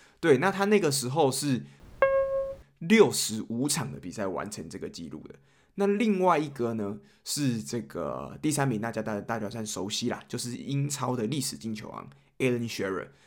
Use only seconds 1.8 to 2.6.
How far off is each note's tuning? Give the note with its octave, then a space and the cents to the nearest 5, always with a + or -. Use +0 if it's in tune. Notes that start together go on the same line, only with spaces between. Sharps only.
C#5 -40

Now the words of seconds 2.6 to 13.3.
六十五场的比赛完成这个记录的。那另外一个呢，是这个第三名，大家大大家算熟悉啦，就是英超的历史进球王 Alan Shearer，